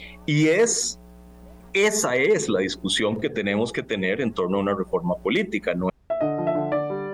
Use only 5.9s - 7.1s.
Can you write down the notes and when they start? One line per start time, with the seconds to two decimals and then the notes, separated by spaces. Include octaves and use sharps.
6.10 E5
6.21 D3 D#5
6.38 F3
6.47 E5
6.55 D3
6.72 D3 D5
6.90 G3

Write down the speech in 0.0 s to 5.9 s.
Y es, esa es la discusión que tenemos que tener en torno a una reforma política, no